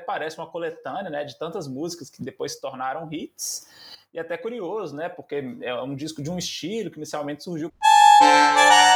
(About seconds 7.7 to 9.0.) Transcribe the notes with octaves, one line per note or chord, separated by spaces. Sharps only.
G#5 A5
D3 C5
D5 G#5 A5
F#5 A5 A#5